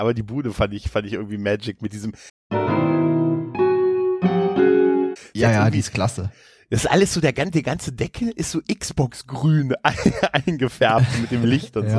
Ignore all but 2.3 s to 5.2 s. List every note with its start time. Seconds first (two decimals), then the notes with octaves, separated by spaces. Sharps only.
2.51 A3 D4 F#4 A#4
2.67 B2 D#3 E4 C5
3.55 F#4 G#5
4.22 F3 F#3 G4 F#5
4.56 C#4 F#4 G#4